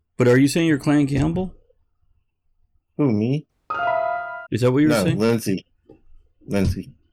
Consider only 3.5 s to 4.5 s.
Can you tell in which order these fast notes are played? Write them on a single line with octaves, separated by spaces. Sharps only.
D#6 F6 F5 E5 B5